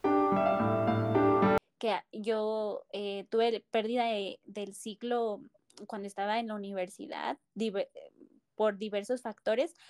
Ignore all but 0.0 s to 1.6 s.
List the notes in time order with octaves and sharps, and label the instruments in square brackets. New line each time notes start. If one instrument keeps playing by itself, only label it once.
[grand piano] D4 G4 G5
G3 E5
F5
A2
A2 F5
D4 G4 G5
G3 A4 A5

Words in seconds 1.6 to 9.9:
que yo eh, tuve pérdida del ciclo cuando estaba en la universidad por diversos factores,